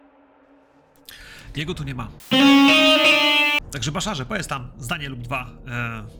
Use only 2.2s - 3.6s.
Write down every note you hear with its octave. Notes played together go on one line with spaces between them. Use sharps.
C4
C#4
D#4
D4
D#4
D4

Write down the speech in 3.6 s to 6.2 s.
Także Baszarze, powiedz tam zdanie lub dwa, e,